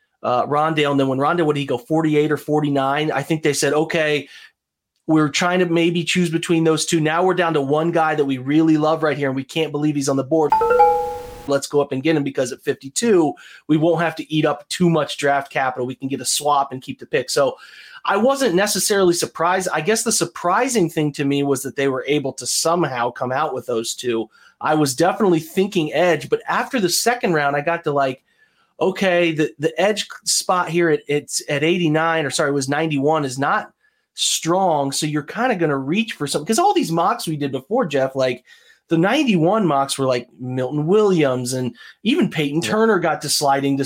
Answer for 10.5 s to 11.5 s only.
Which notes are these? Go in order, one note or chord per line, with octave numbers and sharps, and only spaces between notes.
A5
A#4
B4
G#5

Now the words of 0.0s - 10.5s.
uh, Rondale. And then when Rondale would he go 48 or 49, I think they said, okay, we're trying to maybe choose between those two. Now we're down to one guy that we really love right here, and we can't believe he's on the board.